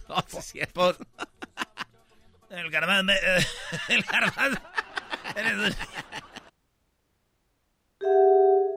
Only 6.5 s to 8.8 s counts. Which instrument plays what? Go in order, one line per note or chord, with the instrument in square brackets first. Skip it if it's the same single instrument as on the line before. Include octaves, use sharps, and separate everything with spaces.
[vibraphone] G4 G#4 E5 F#5